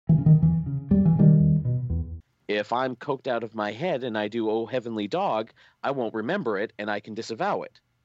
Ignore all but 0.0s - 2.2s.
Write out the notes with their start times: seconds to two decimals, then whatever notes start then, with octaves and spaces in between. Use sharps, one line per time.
0.09 E3
0.18 C#3
0.26 D#3
0.42 E2 E3
0.66 C#3
0.91 E2 G3
1.05 E3
1.15 B2 D#3 G3
1.40 E2
1.65 B2
1.90 E2